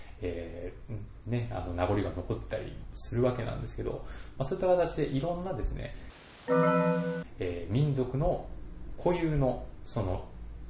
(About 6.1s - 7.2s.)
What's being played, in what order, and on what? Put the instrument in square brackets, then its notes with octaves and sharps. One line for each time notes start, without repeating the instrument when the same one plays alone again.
[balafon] E3 F3 C4 [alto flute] B4
[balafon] F3 A5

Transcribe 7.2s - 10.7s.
えー、民族の固有のその